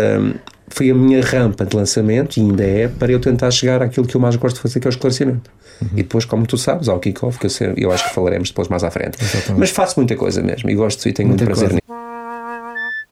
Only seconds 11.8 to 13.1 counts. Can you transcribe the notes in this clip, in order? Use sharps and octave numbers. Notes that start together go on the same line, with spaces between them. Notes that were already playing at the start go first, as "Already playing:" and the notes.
A#3
A6